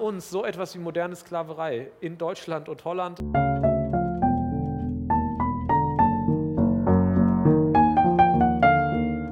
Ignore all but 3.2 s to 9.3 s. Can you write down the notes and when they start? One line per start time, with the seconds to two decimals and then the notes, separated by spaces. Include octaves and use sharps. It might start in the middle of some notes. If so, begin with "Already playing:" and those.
Already playing: D2
3.34 C#3 F5
3.63 D2 E5
3.93 F3 F5
4.22 E1 G5
4.52 D3
4.81 E1
5.10 D#2 A5
5.40 E1 B5
5.69 D3 A#5
5.99 F#1 A5
6.28 D#3
6.57 F#1
6.87 F#2
7.16 F#1
7.45 D#3
7.75 D#2 G#5
7.97 G5
8.04 F3
8.19 G5
8.34 D#2
8.41 F#5
8.63 D3 F5
8.92 D#2